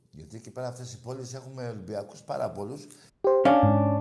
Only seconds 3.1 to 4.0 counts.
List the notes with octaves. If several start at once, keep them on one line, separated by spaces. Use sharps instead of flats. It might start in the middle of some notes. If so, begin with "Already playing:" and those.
G4 C5
C#4 D4 F5
G#2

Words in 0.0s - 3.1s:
Γιατί εκεί πέρα αυτές οι πόλεις έχουμε Ολυμπιακούς πάρα πολλούς.